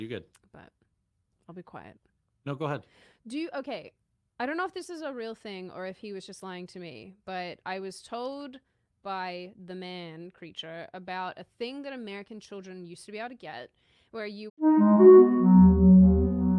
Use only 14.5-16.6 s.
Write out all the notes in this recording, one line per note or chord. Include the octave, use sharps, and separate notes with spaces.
D#4
G#3
F#4
B3
F#3
D#2
F#3
D#2
B3
F#3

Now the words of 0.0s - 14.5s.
You're good. But I'll be quiet. No, go ahead. Do you okay? I don't know if this is a real thing or if he was just lying to me, but I was told by the man creature about a thing that American children used to be able to get where you